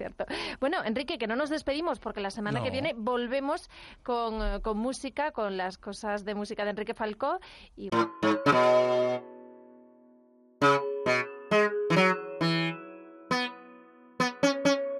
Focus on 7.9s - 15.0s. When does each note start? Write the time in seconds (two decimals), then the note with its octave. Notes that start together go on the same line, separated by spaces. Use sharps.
7.92 A2
8.23 G#2
8.46 C#3
8.52 B2
10.62 C#3
11.06 B2
11.51 G#3
11.90 E3
11.96 F#3
12.41 E3
13.31 B3
14.20 B3
14.43 C#4
14.65 C#4